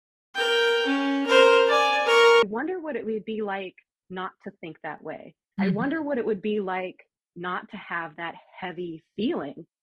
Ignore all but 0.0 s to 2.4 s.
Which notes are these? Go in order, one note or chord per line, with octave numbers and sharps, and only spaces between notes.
A#4 G5
C#4
A#4 C5
D5 G#5
A#4 C#6